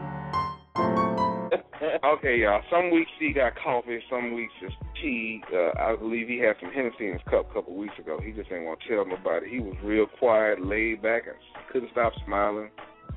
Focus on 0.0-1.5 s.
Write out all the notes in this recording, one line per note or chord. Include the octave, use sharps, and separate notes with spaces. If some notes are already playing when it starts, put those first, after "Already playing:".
Already playing: D#2 D3 F#3
C6
C2 A#2 F#3 A3 C4 C6
C#6
B5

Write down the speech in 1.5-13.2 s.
okay, y'all. Some weeks he got coffee, some weeks it's tea. Uh, I believe he had some Hennessy in his cup a couple weeks ago. He just ain't want to tell nobody. He was real quiet, laid back, and couldn't stop smiling.